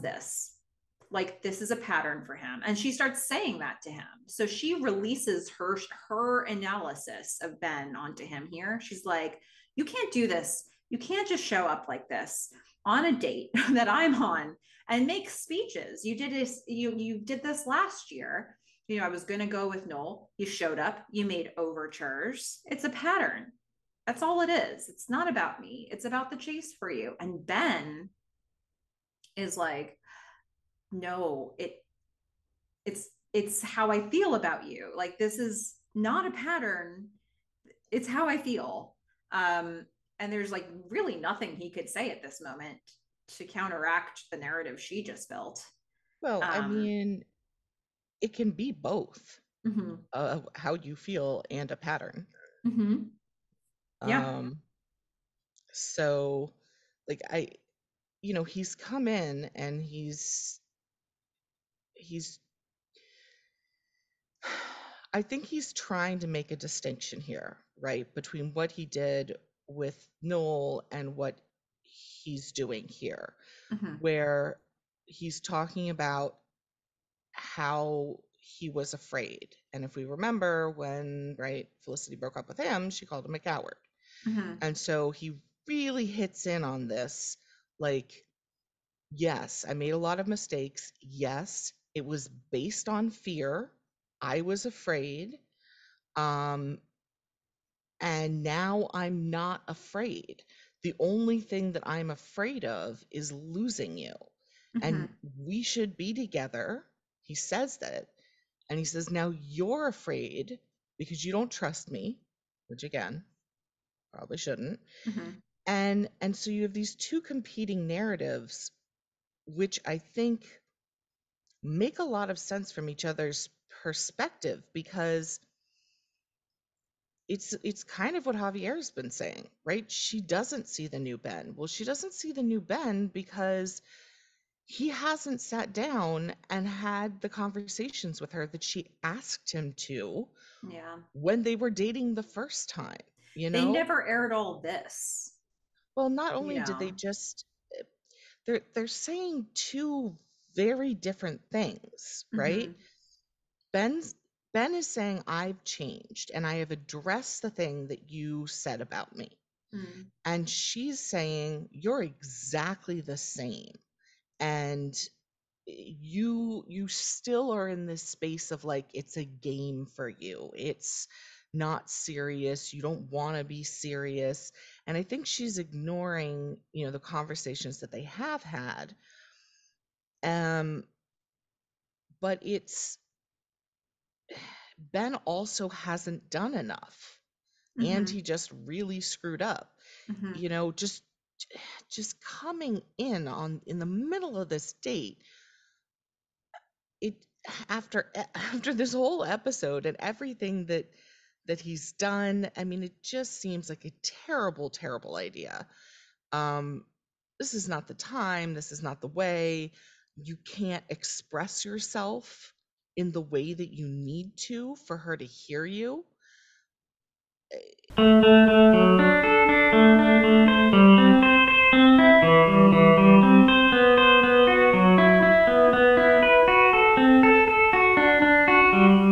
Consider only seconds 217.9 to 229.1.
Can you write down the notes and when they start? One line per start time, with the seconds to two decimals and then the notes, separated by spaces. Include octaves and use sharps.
217.98 A3
218.23 A3
218.48 A3
218.73 F#3
218.99 D4
219.23 A4
219.49 D4
219.73 A3
219.99 D4
220.24 A3
220.48 C5
220.73 G3
220.98 C4
221.23 C5
221.48 C5
221.73 C4
221.99 E4
222.22 E3
222.47 G3
222.72 E3
222.97 G3
223.23 C4
223.48 C5
223.72 B3
223.98 C5
224.23 B3
224.47 F#4
224.73 F#3
224.98 E4
225.23 E4
225.47 B3
225.73 B3
225.97 E4
226.23 B4
226.48 F#4
226.73 A4
226.97 C4
227.23 A4
227.48 A4
227.73 F#4
227.97 D4
228.22 D4
228.48 F#4
228.73 G3